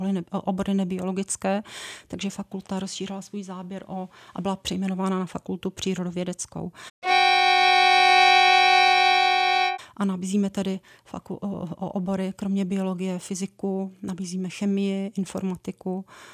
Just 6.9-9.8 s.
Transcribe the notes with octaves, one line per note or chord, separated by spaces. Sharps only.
F#4 G5